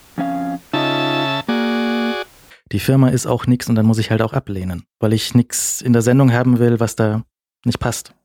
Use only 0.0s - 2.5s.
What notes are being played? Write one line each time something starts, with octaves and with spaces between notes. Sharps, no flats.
F2 C#4 F5
C#3 D#4 F4 D#5 E5 A5
A#3 F#4 G#4 D5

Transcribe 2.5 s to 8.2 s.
die Firma ist auch nix und dann muss ich halt auch ablehnen, weil ich nix in der Sendung haben will, was da nicht passt.